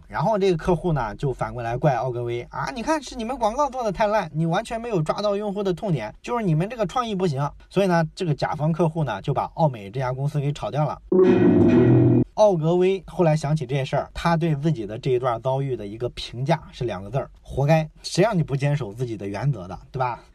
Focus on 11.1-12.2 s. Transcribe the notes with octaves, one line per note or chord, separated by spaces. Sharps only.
F#3
A#2
A#1
E2
B2
B2